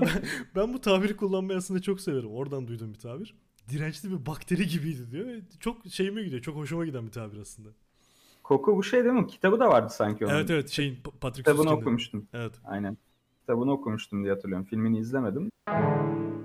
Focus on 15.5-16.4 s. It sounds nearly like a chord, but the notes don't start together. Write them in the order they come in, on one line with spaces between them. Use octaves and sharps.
G#3 E3 A2 D3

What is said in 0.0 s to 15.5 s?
ben, ben bu tabiri kullanmayı aslında çok severim. Oradan duyduğum bir tabir. Dirençli bir bakteri gibiydi diyor. Çok şeyime gidiyor. Çok hoşuma giden bir tabir aslında. Koku bu şey değil mi? Kitabı da vardı sanki onun. Evet evet şeyin Pa- Patrick Kitabını Süskind'in. okumuştum. Evet. Aynen. Kitabını okumuştum diye hatırlıyorum. Filmini izlemedim